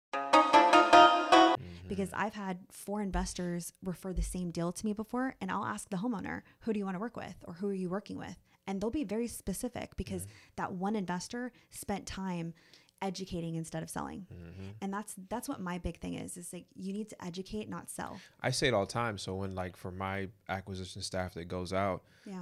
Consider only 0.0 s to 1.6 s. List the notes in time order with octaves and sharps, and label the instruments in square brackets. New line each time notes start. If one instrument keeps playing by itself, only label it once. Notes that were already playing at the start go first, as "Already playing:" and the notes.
[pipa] C#3
C#4 D#4
F3 A3 D4 E4
D#4 F4
C#3 D#4 F4
F3 A3 E4 F#4